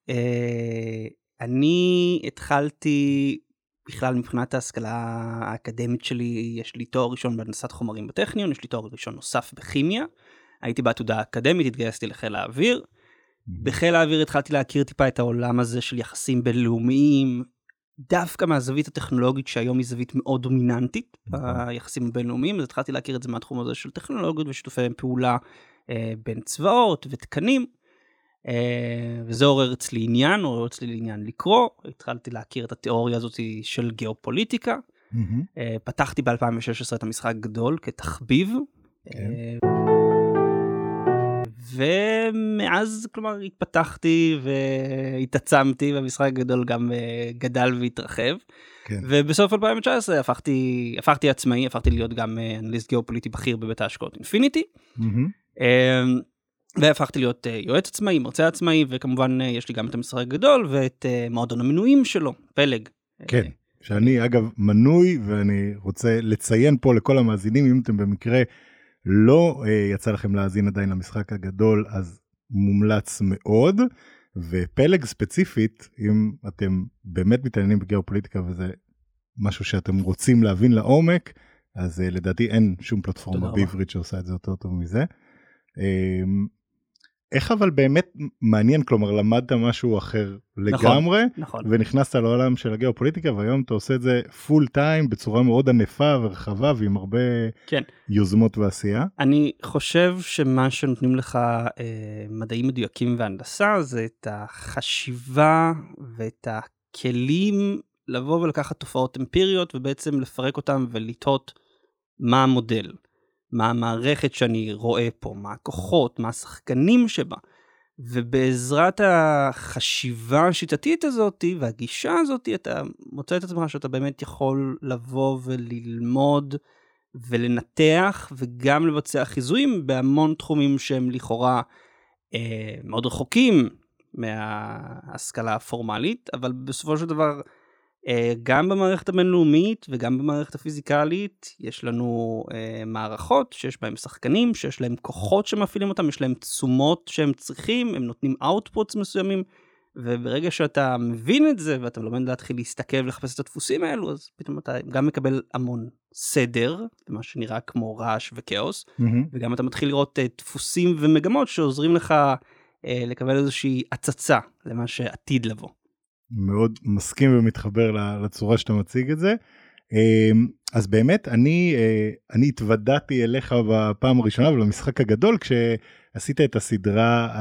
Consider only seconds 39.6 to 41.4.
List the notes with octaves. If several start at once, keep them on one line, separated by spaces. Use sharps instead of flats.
A2 E3 F#4
A4
A4
G4
B2 F#4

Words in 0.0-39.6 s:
אה, אני התחלתי בכלל מבחינת ההשכלה האקדמית שלי, יש לי תואר ראשון בהנדסת חומרים בטכניון, יש לי תואר ראשון נוסף בכימיה. הייתי בעתודה האקדמית, התגייסתי לחיל האוויר. בחיל האוויר התחלתי להכיר טיפה את העולם הזה של יחסים בינלאומיים, דווקא מהזווית הטכנולוגית שהיום היא זווית מאוד דומיננטית נכון. ביחסים הבינלאומיים, אז התחלתי להכיר את זה מהתחום הזה של טכנולוגיות ושיתופי פעולה אה, בין צבאות ותקנים. אה, וזה עורר אצלי עניין, עורר אצלי עניין לקרוא, התחלתי להכיר את התיאוריה הזאת של גיאופוליטיקה. מהמם. אה, פתחתי ב-2016 את המשחק גדול כתחביב, כן.